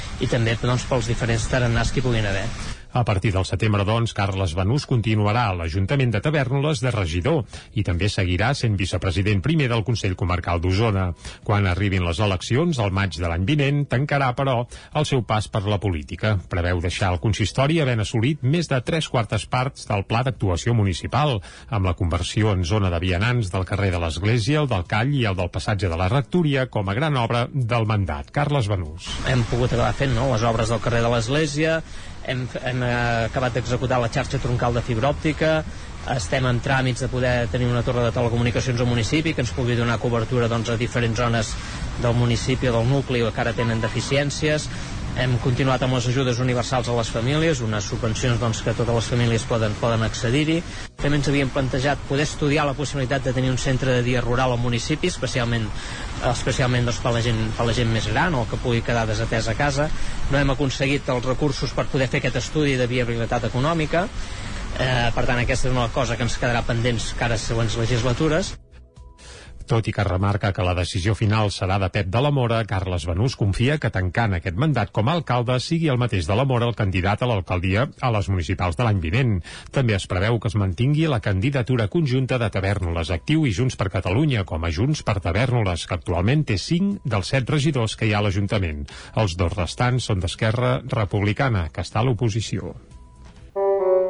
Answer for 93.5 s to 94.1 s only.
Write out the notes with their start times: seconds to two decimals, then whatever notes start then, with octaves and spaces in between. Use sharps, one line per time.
93.56 G3
93.79 F#3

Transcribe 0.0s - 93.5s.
i també doncs, pels diferents tarannars que hi puguin haver a partir del setembre, doncs, Carles Benús continuarà a l'Ajuntament de Tavernoles de regidor i també seguirà sent vicepresident primer del Consell Comarcal d'Osona. Quan arribin les eleccions, al maig de l'any vinent, tancarà, però, el seu pas per la política. Preveu deixar el consistori havent assolit més de tres quartes parts del pla d'actuació municipal, amb la conversió en zona de vianants del carrer de l'Església, el del Call i el del passatge de la Rectoria com a gran obra del mandat. Carles Benús. Hem pogut acabar fent no? les obres del carrer de l'Església, hem, hem acabat d'executar la xarxa troncal de fibra òptica. Estem en tràmits de poder tenir una torre de telecomunicacions al municipi que ens pugui donar cobertura doncs, a diferents zones del municipi o del nucli que ara tenen deficiències hem continuat amb les ajudes universals a les famílies, unes subvencions doncs, que totes les famílies poden, poden accedir-hi. També ens havíem plantejat poder estudiar la possibilitat de tenir un centre de dia rural al municipi, especialment, especialment doncs, per, la gent, per la gent més gran o que pugui quedar desatès a casa. No hem aconseguit els recursos per poder fer aquest estudi de viabilitat econòmica, eh, per tant aquesta és una cosa que ens quedarà pendents cares següents legislatures tot i que remarca que la decisió final serà de Pep de la Mora, Carles Benús confia que tancant aquest mandat com a alcalde sigui el mateix de la Mora el candidat a l'alcaldia a les municipals de l'any vinent. També es preveu que es mantingui la candidatura conjunta de Tavernoles Actiu i Junts per Catalunya com a Junts per Tavernoles, que actualment té 5 dels 7 regidors que hi ha a l'Ajuntament. Els dos restants són d'Esquerra Republicana, que està a l'oposició.